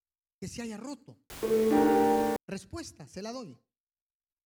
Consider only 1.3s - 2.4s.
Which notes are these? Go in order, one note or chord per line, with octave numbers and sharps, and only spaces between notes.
A3
D4 G4 A#4